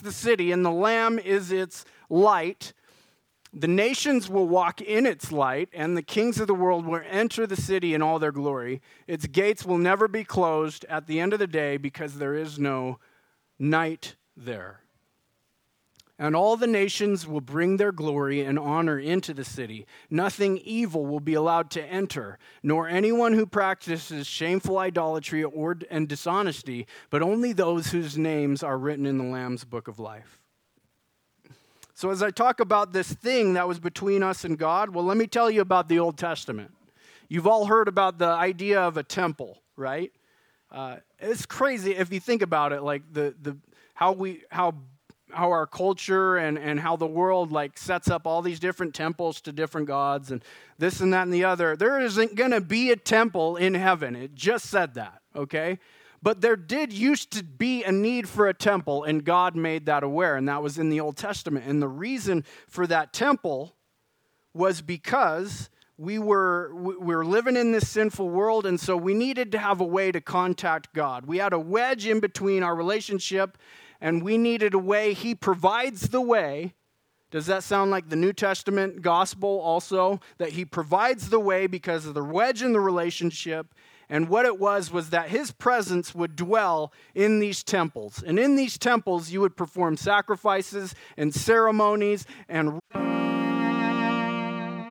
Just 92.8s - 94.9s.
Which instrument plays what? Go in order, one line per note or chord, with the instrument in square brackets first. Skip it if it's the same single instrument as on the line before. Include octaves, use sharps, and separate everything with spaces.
[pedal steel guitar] F3 G3 [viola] A#3 [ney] C#4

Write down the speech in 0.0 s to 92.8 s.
the city, and the Lamb is its light. The nations will walk in its light, and the kings of the world will enter the city in all their glory. Its gates will never be closed at the end of the day, because there is no night there. And all the nations will bring their glory and honor into the city. Nothing evil will be allowed to enter, nor anyone who practices shameful idolatry or, and dishonesty, but only those whose names are written in the Lamb's book of life. So, as I talk about this thing that was between us and God, well, let me tell you about the Old Testament. You've all heard about the idea of a temple, right? Uh, it's crazy if you think about it, like the, the, how, we, how how our culture and, and how the world like sets up all these different temples to different gods and this and that and the other. There isn't going to be a temple in heaven. It just said that, okay? But there did used to be a need for a temple, and God made that aware, and that was in the Old Testament. And the reason for that temple was because we were we were living in this sinful world and so we needed to have a way to contact God. We had a wedge in between our relationship and we needed a way he provides the way. Does that sound like the New Testament gospel also that he provides the way because of the wedge in the relationship and what it was was that his presence would dwell in these temples. And in these temples, you would perform sacrifices and ceremonies and